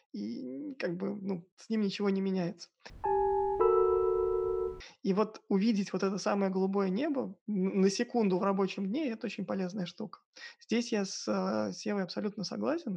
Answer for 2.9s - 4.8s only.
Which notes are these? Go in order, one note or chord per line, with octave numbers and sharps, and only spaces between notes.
G4 G#5 A5
F#4 A4 A#4 B5 E6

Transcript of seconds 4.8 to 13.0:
И вот увидеть вот это самое голубое небо на секунду в рабочем дне– это очень полезная штука. Здесь я с э, Севой абсолютно согласен.